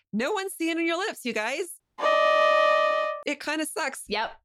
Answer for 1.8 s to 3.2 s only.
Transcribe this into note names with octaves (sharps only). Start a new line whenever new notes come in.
D5 D#5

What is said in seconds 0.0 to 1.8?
No one's seeing on your lips, you guys.